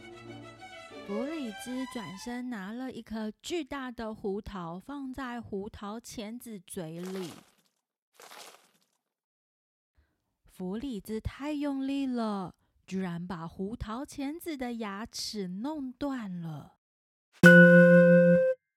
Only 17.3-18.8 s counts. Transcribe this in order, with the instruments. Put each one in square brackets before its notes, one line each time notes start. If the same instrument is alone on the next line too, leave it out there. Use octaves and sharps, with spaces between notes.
[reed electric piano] F3 F#6 [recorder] C5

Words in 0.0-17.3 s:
弗里兹转身拿了一颗巨大的胡桃，放在胡桃钳子嘴里。弗里兹太用力了，居然把胡桃钳子的牙齿弄断了。